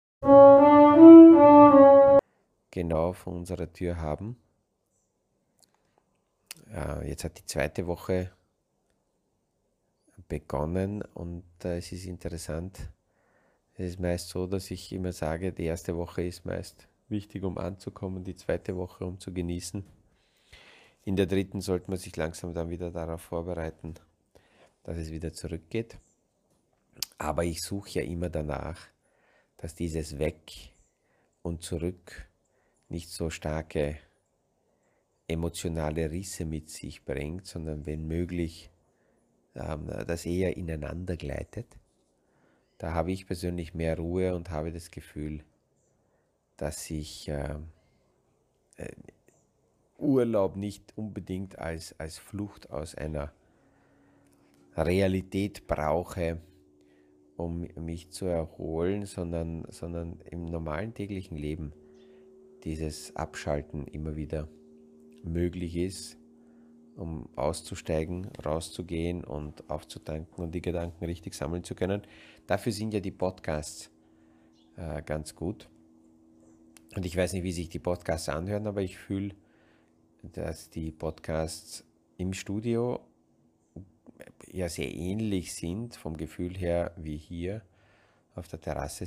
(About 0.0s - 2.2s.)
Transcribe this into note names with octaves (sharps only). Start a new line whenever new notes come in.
C#4
D4
E4
D4
C#4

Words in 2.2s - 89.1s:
genau vor unserer Tür haben. Äh, jetzt hat die zweite Woche begonnen und äh, es ist interessant. Es ist meist so, dass ich immer sage, die erste Woche ist meist wichtig, um anzukommen, die zweite Woche, um zu genießen. In der dritten sollte man sich langsam dann wieder darauf vorbereiten, dass es wieder zurückgeht. Aber ich suche ja immer danach, dass dieses Weg und Zurück nicht so starke emotionale Risse mit sich bringt, sondern wenn möglich ähm, das eher ineinander gleitet. Da habe ich persönlich mehr Ruhe und habe das Gefühl, dass ich äh, äh, Urlaub nicht unbedingt als, als Flucht aus einer Realität brauche, um mich zu erholen, sondern, sondern im normalen täglichen Leben dieses Abschalten immer wieder möglich ist, um auszusteigen, rauszugehen und aufzutanken und die Gedanken richtig sammeln zu können. Dafür sind ja die Podcasts äh, ganz gut. Und ich weiß nicht, wie sich die Podcasts anhören, aber ich fühle, dass die Podcasts im Studio ja sehr ähnlich sind vom Gefühl her wie hier auf der Terrasse